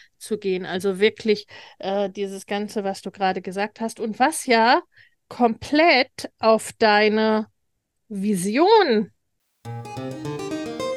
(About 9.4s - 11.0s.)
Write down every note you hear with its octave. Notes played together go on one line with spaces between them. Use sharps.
A#2
G#4
C3
D#4
D3
G4
D#4
A#3
C5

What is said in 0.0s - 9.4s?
zu gehen. Also wirklich äh, dieses Ganze, was du gerade gesagt hast und was ja komplett auf deine Vision